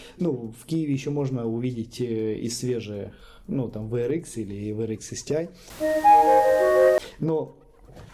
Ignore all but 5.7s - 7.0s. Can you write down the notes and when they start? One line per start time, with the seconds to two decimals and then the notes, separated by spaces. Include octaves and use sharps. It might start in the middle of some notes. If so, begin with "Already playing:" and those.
5.79 D#4 D#5
5.95 D#4
6.03 G#5
6.11 A#4
6.27 C5 D#5
6.42 C5
6.58 F#4
6.75 C5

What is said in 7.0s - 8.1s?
но